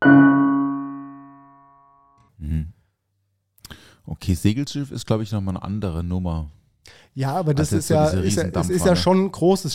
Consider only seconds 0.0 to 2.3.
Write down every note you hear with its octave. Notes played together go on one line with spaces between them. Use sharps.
C#3 F#6